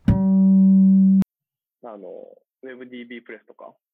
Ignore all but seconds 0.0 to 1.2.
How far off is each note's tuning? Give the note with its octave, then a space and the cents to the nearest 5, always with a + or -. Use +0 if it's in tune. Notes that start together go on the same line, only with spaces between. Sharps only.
G3 -35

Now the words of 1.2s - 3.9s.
あの、WebDB プレスとか、